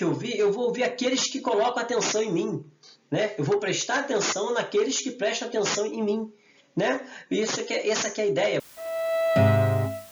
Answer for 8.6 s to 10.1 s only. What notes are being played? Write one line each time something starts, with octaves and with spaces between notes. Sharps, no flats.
E5
G#2 C3 G#3